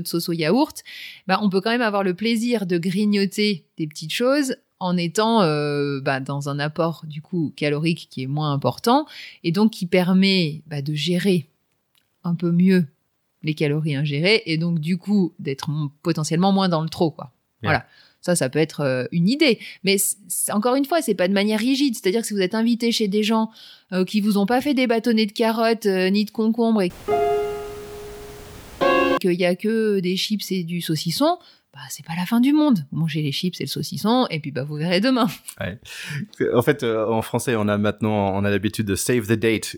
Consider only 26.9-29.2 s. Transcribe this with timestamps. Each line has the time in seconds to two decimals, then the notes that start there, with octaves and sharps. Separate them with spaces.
27.08 G#4 F5
28.81 C#4 F4 F#4 C5 C#5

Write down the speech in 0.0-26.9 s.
de sauce au yaourt, bah on peut quand même avoir le plaisir de grignoter des petites choses en étant bah, dans un apport du coup calorique qui est moins important et donc qui permet bah, de gérer un peu mieux les calories ingérées et donc du coup d'être potentiellement moins dans le trop quoi. Voilà. Ça, ça peut être euh, une idée. Mais encore une fois, c'est pas de manière rigide. C'est-à-dire que si vous êtes invité chez des gens euh, qui vous ont pas fait des bâtonnets de carottes euh, ni de concombres et